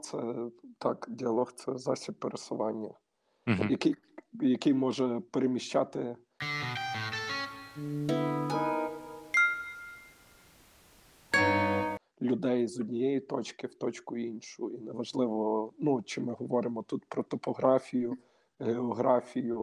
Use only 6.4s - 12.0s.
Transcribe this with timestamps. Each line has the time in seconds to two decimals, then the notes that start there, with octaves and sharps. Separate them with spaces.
6.42 D3
6.62 B2
6.77 G5
6.95 A2
7.13 A4
7.29 C#4
7.77 D3
8.09 B3 E4
8.50 D#4 A#4 B4 G#5
9.34 F6 C7
11.34 G2 B3 D#4 C#5 G#6